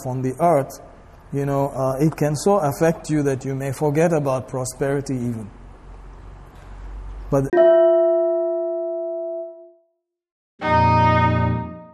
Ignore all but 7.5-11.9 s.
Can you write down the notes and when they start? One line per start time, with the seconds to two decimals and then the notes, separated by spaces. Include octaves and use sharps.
7.53 F4 E5
10.61 F2 A#2 G3 D#4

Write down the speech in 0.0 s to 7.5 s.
on the earth, you know, uh, it can so affect you that you may forget about prosperity even. But